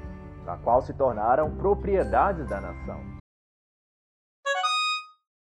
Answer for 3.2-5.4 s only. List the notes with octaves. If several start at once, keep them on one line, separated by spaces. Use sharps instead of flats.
C#5
F#5
D#6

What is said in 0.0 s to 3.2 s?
da qual se tornaram propriedades da nação.